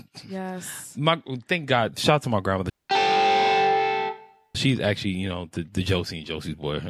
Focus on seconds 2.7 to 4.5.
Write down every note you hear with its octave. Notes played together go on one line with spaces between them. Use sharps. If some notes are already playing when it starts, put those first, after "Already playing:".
G4 A4